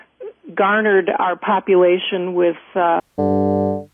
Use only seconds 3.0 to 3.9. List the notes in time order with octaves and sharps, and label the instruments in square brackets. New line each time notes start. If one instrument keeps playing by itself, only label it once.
[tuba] G2 [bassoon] D3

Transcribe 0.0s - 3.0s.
garnered our population with.